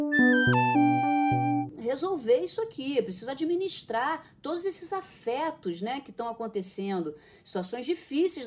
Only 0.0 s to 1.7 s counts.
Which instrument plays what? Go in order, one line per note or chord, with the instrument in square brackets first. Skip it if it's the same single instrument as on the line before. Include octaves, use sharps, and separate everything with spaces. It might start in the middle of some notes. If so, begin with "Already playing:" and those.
Already playing: [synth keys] D4
[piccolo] A6
[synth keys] B3
[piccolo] G6
[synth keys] B2
[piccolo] A5
[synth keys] D4 [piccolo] G5
[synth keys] D4
B2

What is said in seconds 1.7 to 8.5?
resolver isso aqui, eu preciso administrar todos esses afetos, né, que estão acontecendo, situações difíceis,